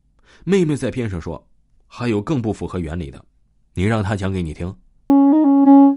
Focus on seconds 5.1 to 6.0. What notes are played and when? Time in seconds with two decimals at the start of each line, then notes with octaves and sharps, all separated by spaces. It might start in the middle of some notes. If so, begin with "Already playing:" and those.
Already playing: C#4
5.33 D#4
5.45 C#4
5.66 C#4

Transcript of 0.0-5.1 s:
妹妹在边上说。还有更不符合原理的，你让他讲给你听。